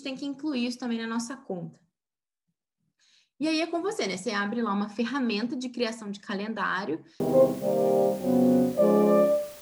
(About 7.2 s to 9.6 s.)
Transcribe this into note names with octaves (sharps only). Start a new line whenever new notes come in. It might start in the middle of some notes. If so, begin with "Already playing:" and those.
Already playing: E2 C3 D#3 G3
C5
C3 D#3 G3 A#3 D5
F2 C#3 F#3 B3
G#2 F3 G#3 C#4 D5